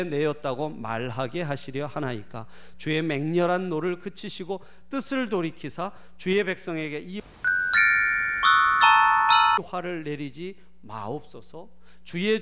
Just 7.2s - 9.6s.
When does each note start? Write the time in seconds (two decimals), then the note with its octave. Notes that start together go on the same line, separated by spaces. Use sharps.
7.44 F#6 G6
7.74 F6 A6 A#6 C#7 D7
8.43 C#6 D#6 E6 F#6
8.81 A5 A#5 C#6 E6 A6
9.29 A5 A#5 E6 F6 D#7 F#7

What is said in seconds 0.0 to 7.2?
내었다고 말하게 하시려 하나이까. 주의 맹렬한 노를 그치시고 뜻을 돌이키사 주의 백성에게 이